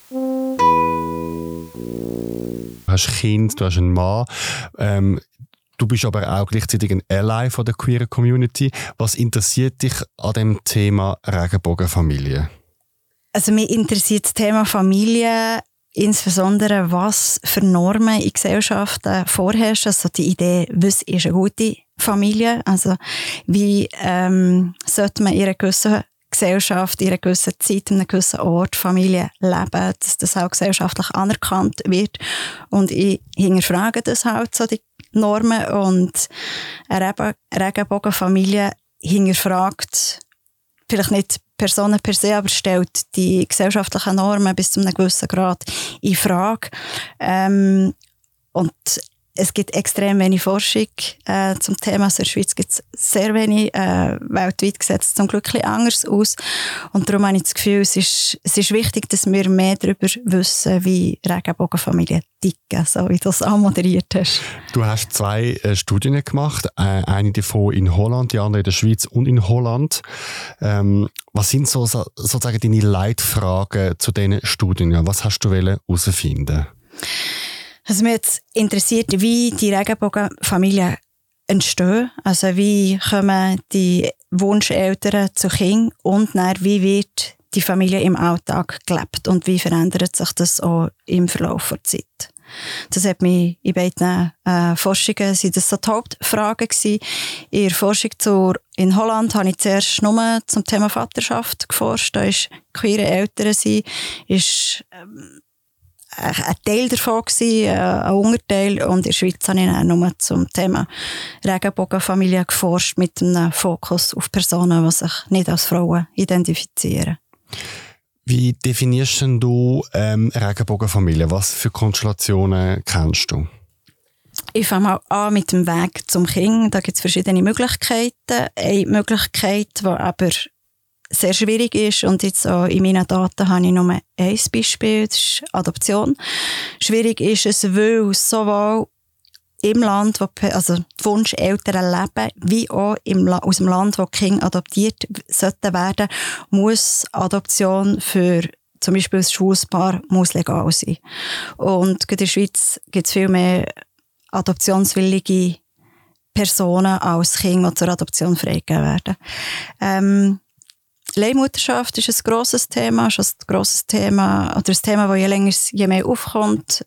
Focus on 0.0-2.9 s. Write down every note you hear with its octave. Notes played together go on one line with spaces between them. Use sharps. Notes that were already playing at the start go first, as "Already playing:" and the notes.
C4
E2 B4
A#1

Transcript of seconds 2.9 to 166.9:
hast ein Kind, du hast einen Mann. Ähm, Du bist aber auch gleichzeitig ein Ally von der queer Community. Was interessiert dich an dem Thema Regenbogenfamilie? Also mich interessiert das Thema Familie insbesondere, was für Normen in Gesellschaften vorherrschen. Also die Idee, was ist eine gute Familie? Also wie ähm, sollte man in einer gewissen Gesellschaft, in einer gewissen Zeit, in einem gewissen Ort Familie leben, dass das auch gesellschaftlich anerkannt wird. Und ich hinterfrage das halt so, die Normen. Und eine Regenbogenfamilie hinterfragt vielleicht nicht Personen per se, aber stellt die gesellschaftlichen Normen bis zu einem gewissen Grad in Frage. Ähm, und es gibt extrem wenig Forschung äh, zum Thema. Also in der Schweiz gibt es sehr wenig. Äh, weltweit sieht es zum Glück anders aus. Und darum habe ich das Gefühl, es ist, es ist wichtig, dass wir mehr darüber wissen, wie Regenbogenfamilien ticken, so wie du es anmoderiert hast. Du hast zwei äh, Studien gemacht, äh, eine davon in Holland, die andere in der Schweiz und in Holland. Ähm, was sind so, so, sozusagen deine Leitfragen zu diesen Studien? Was hast du herausfinden also mich jetzt interessiert, wie die Regenbogenfamilien entstehen. Also wie kommen die Wunscheltern zu Kind und dann, wie wird die Familie im Alltag gelebt und wie verändert sich das auch im Verlauf der Zeit. Das hat mich in beiden äh, Forschungen sind das so die Hauptfragen gewesen. In der Forschung zur, in Holland habe ich zuerst nur zum Thema Vaterschaft geforscht. Da ist queere Eltern sein, ist ähm, ein Teil davon gewesen, äh, ein Unterteil. Und in der Schweiz habe ich dann nur zum Thema Regenbogenfamilie geforscht mit einem Fokus auf Personen, die sich nicht als Frauen identifizieren. Wie definierst denn du ähm, Regenbogenfamilie? Was für Konstellationen kennst du? Ich fange mal an mit dem Weg zum Kind. Da gibt es verschiedene Möglichkeiten. Eine Möglichkeit, die aber sehr schwierig ist und jetzt auch in meinen Daten habe ich nur ein Beispiel, das ist Adoption. Schwierig ist es, weil sowohl im Land, wo also die Wunscheltern leben, wie auch im, aus dem Land, wo Kinder adoptiert sollten werden, muss Adoption für zum Beispiel ein Schulspaar muss legal sein. Und in der Schweiz gibt es viel mehr adoptionswillige Personen als Kinder, die zur Adoption freigegeben werden. Ähm, Leihmutterschaft ist ein grosses Thema, ist ein grosses Thema, oder ein Thema, das je länger, je mehr aufkommt.